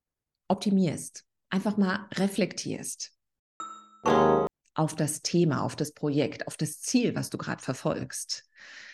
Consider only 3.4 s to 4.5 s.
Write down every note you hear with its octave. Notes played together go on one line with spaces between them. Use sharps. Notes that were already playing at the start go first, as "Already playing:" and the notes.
E6
D#2 F#3 G#3 C#4 B4 A5 C#6